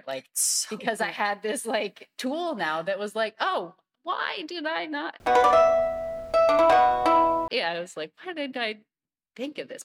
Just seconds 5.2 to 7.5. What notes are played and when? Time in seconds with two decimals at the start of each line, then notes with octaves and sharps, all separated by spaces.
5.26 B2 B3 F#4
5.35 B4
5.44 D5
5.53 E5
6.34 E5
6.49 D4
6.59 E4
6.70 B2 B3 F#4
7.06 E4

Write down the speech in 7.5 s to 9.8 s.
Yeah, I was like, why did I think of this?